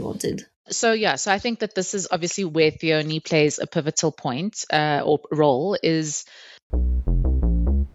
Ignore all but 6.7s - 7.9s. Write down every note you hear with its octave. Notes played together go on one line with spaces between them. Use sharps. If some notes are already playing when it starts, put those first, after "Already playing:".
B1
F1
C2
A#1
C#2